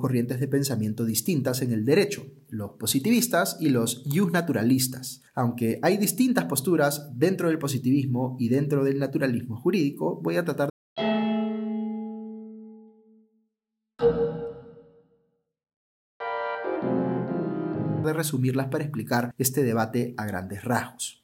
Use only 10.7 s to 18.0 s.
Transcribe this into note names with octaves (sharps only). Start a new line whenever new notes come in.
A3 G#4 E5
F#2 A#2 E3 D#4
A#4 D5 F5 G5 B5
D#4 E4 F#4 G#4 C5 D5
C3 F3 F#3 G#3 A3 C4
E3 G3 D#4 F4
A2 C3 D#3 G#3